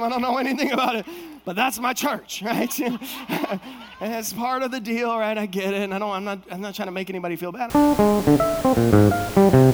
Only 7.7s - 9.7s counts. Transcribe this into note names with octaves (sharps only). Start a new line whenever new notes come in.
D4
G#3
D3
E5
C4
A#2
G#2
F5
G3
C3